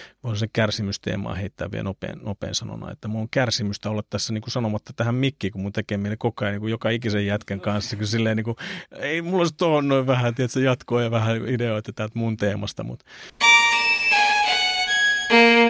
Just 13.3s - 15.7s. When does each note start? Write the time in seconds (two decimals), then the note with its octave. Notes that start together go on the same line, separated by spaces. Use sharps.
13.41 A#5 D6
13.75 E7
14.11 G#5
14.46 F#5
14.88 G#6
15.30 A#3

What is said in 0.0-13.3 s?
voin sen kärsimysteemaa heittää vielä nopein, nopein sanona, että mulla on kärsimystä olla tässä niin kuin sanomatta tähän mikkiin, kun mun tekee meille koko ajan niin kuin joka ikisen jätken kanssa, kun silleen niin kuin, ei mulla olisi tuohon noin vähän, tiedätkö, jatkoa ja vähän ideoita täältä mun teemasta, mutta,